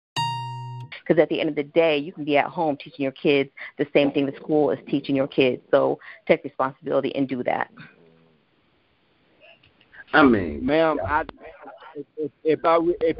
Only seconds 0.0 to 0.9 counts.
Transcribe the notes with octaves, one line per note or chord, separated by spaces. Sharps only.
B2 A#5